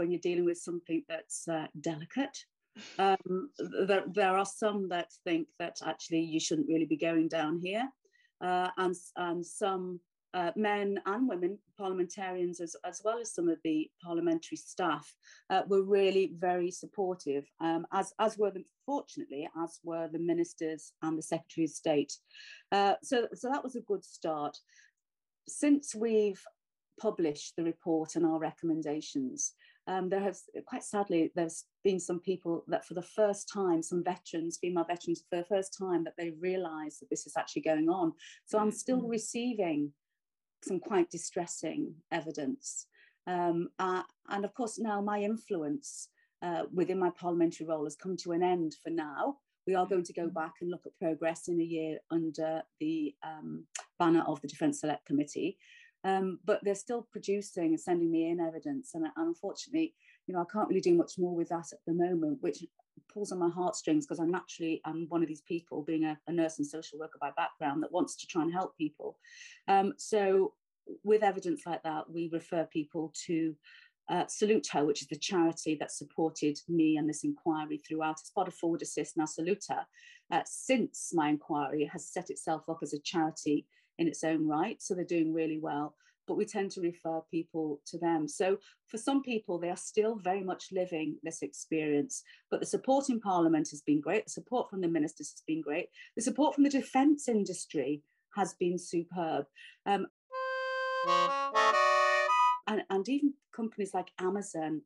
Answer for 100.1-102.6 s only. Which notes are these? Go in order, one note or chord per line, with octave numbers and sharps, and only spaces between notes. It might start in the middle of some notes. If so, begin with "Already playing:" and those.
C5
F3 C#5
C#4
A3 C#4 D#5
F#4 D5 D#5
B5 D#6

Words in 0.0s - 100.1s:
when you're dealing with something that's uh, delicate, um, there, there, are some that think that actually you shouldn't really be going down here, uh, and, and some uh, men and women, parliamentarians, as, as well as some of the parliamentary staff, uh, were really very supportive, um, as, as were, the, fortunately, as were the ministers and the Secretary of State. Uh, so, so that was a good start. Since we've published the report and our recommendations, um, there has quite sadly there's been some people that for the first time some veterans female veterans for the first time that they realize that this is actually going on. So i'm still mm-hmm. receiving some quite distressing evidence. Um, uh, and of course now my influence uh, within my parliamentary role has come to an end for now. We are going to go mm-hmm. back and look at progress in a year under the um, banner of the defence select committee um, but they're still producing and sending me in evidence. And unfortunately, you know, I can't really do much more with that at the moment, which pulls on my heartstrings because I'm naturally I'm one of these people, being a, a, nurse and social worker by background, that wants to try and help people. Um, so with evidence like that, we refer people to uh, Salute Her, which is the charity that supported me and this inquiry throughout. It's part of Forward Assist. Now, Salute Her, uh, since my inquiry, has set itself up as a charity in its own right. So they're doing really well. But we tend to refer people to them. So for some people, they are still very much living this experience. But the support in Parliament has been great. The support from the ministers has been great. The support from the defence industry has been superb. Um,